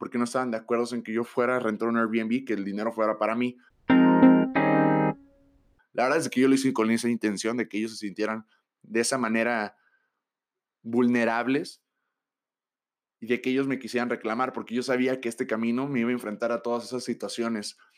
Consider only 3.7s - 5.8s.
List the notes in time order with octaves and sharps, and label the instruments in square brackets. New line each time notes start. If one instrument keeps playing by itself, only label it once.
[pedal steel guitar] F3 G#3 D#4 A#4 [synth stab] C4
[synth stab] C4
[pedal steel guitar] D#3 G3 C4 D#4 G#4 [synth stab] C#4